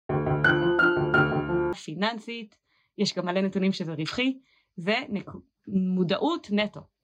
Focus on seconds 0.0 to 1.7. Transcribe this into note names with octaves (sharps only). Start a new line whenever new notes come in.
D2
D2
F3 F#6
F3
F3 F6
D2
D2 F6
D2
F3